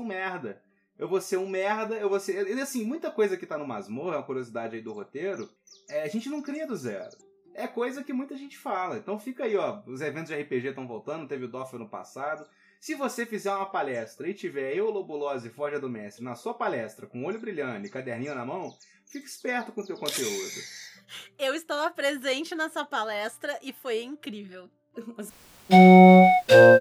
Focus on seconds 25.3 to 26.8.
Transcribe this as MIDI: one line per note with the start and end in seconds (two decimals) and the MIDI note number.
25.72 26.21 54
25.72 26.37 78
26.49 26.71 46
26.49 26.76 72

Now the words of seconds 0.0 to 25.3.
um merda. Eu vou ser um merda, eu vou ser. E assim, muita coisa que tá no masmorra, é uma curiosidade aí do roteiro, é, a gente não cria do zero. É coisa que muita gente fala. Então fica aí, ó. Os eventos de RPG estão voltando, teve o DOF no passado. Se você fizer uma palestra e tiver eu, Lobulose e Forja do Mestre na sua palestra, com olho brilhando e caderninho na mão, fique esperto com o teu conteúdo. Eu estava presente nessa palestra e foi incrível. Mas